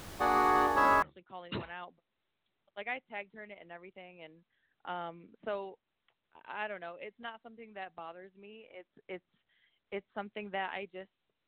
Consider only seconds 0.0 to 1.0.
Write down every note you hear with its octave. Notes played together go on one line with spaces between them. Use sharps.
A#3 D4 F#4 G#4 D5 F#5
G#3 C#4 E4 G#4 C#5 E5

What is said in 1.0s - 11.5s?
actually call anyone out. Like i tagged her in it and everything and um so i don't know. It's not something that bothers me. It's it's it's something that i just